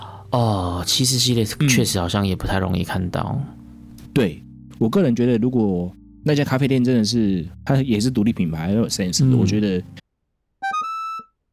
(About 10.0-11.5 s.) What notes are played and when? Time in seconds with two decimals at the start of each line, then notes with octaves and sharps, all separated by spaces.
10.63 G5
10.73 D#6
10.83 E6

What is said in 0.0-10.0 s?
哦，七四系列嗯确实好像也不太容易看到。对我个人觉得，如果 那家咖啡店真的是它也是独立品牌，很有 sense 的，嗯我觉得